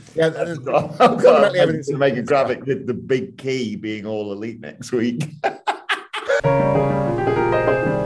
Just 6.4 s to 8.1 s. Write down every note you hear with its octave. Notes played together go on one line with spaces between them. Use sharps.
C#3 A#4 C#5
G3
C#3 G#4
G3
A#2
F3 G4
G#4
A#2 G4 A#4
F3 C5 D#5
C3 G#4 C5
D#3 G3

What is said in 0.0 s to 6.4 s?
Yeah, I've there's- got, I've fundamentally got everything's- to make a graphic with the big key being all elite next week.